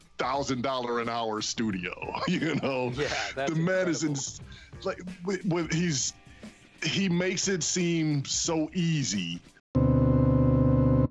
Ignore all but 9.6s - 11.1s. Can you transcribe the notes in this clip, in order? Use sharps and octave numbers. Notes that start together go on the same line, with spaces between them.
D2 B2 C4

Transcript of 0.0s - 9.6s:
thousand dollar an hour studio. You know, Yeah, the man is in like with, with he's he makes it seem so easy